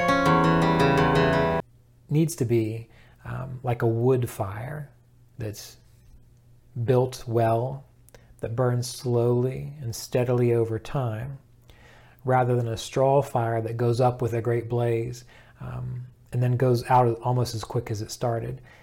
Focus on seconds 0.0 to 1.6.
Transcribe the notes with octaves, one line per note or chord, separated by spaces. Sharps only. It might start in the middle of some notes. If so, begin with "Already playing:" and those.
Already playing: F3 F4 C#5
C#4
E2
E3
G3
C#3
E2
E3
G3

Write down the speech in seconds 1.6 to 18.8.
needs to be um, like a wood fire that's built well, that burns slowly and steadily over time, rather than a straw fire that goes up with a great blaze um, and then goes out almost as quick as it started.